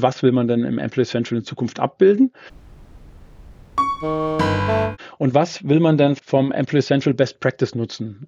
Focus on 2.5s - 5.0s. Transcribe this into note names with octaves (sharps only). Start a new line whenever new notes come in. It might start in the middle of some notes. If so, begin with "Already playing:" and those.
C#6
D#3
G1 B5
A3